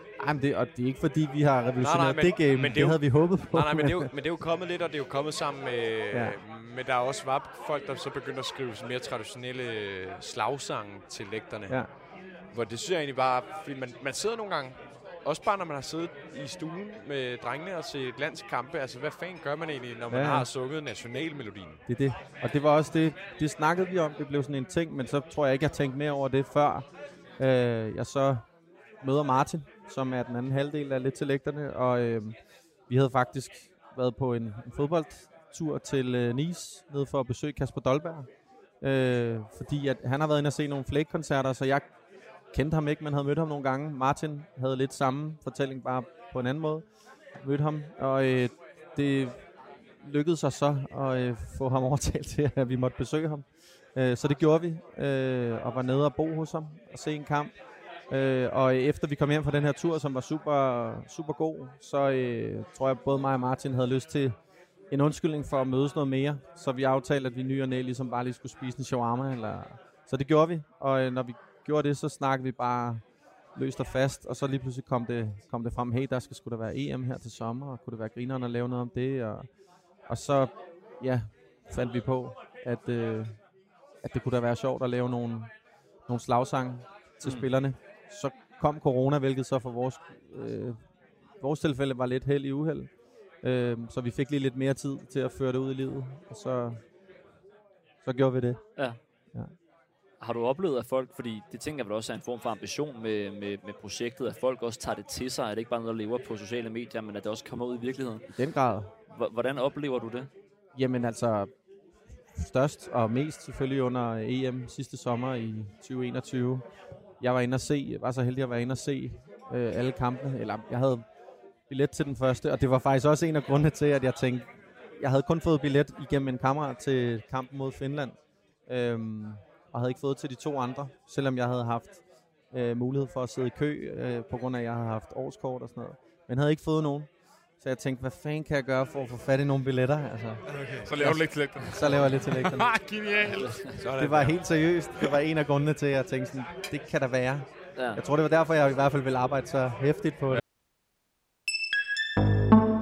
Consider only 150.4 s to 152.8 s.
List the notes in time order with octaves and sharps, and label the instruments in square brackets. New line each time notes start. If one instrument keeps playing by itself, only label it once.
[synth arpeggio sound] E7
G#6
A6
G#1
A3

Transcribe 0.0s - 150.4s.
Ej, men det, og det er ikke fordi, vi har revolutioneret Nej, nej, men- det game. men det det, jo- havde vi håbet på. Nej, nej, men det, er jo, men det er jo kommet lidt, og det er jo kommet sammen med... Ja. Men der er også var folk, der så begyndte at skrive mere traditionelle slagsange til lægterne. Ja. Hvor det synes jeg egentlig bare... Fordi man, man sidder nogle gange, også bare når man har siddet i stuen med drengene og set landskampe, altså hvad fanden gør man egentlig, når man ja. har sunget nationalmelodien? Det er det. Og det var også det, det snakkede vi om, det blev sådan en ting, men så tror jeg ikke, jeg tænkte mere over det før. Øh, jeg så møder Martin, som er den anden halvdel af lidt til lægterne, og øh, vi havde faktisk været på en, en fodboldtur til øh, Nice, ned for at besøge Kasper Dolberg. Øh, fordi at han har været inde og se nogle flake-koncerter, så jeg kendte ham ikke, men havde mødt ham nogle gange. Martin havde lidt samme fortælling, bare på en anden måde. Mødte ham, og øh, det lykkedes sig så at øh, få ham overtalt til, at vi måtte besøge ham. Øh, så det gjorde vi, øh, og var nede og bo hos ham og se en kamp. Øh, og efter vi kom hjem fra den her tur, som var super, super god, så øh, tror jeg, både mig og Martin havde lyst til en undskyldning for at mødes noget mere. Så vi aftalte, at vi ny og næ ligesom bare lige skulle spise en shawarma. Eller... Så det gjorde vi, og øh, når vi gjorde det, så snakkede vi bare løst og fast, og så lige pludselig kom det, kom det frem, hey, der skal sgu da være EM her til sommer, og kunne det være grineren at lave noget om det, og, og så, ja, fandt vi på, at, øh, at det kunne da være sjovt at lave nogle, nogle slagsange til mm. spillerne. Så kom corona, hvilket så for vores, øh, vores tilfælde var lidt held i uheld. Øh, så vi fik lige lidt mere tid til at føre det ud i livet, og så, så gjorde vi det. Ja. Ja. Har du oplevet, at folk, fordi det tænker jeg også er en form for ambition med, med, med projektet, at folk også tager det til sig, at det ikke bare er noget, der lever på sociale medier, men at det også kommer ud i virkeligheden. I den grad. H- Hvordan oplever du det? Jamen altså, størst og mest selvfølgelig under EM sidste sommer i 2021. Jeg var inde og se, var så heldig at være inde og se øh, alle kampene, eller jeg havde billet til den første, og det var faktisk også en af grundene til, at jeg tænkte, jeg havde kun fået billet igennem en kammerat til kampen mod Finland, øhm, og havde ikke fået til de to andre, selvom jeg havde haft øh, mulighed for at sidde i kø, øh, på grund af, at jeg havde haft årskort og sådan noget, men havde ikke fået nogen. Så jeg tænkte, hvad fanden kan jeg gøre for at få fat i nogle billetter? Altså, Så laver du lidt til lægterne. så laver jeg lidt til lægterne. Ah, genialt. Det var helt seriøst. Det var en af grundene til, at jeg tænkte sådan, det kan der være. Ja. Jeg tror, det var derfor, jeg i hvert fald ville arbejde så hæftigt på det.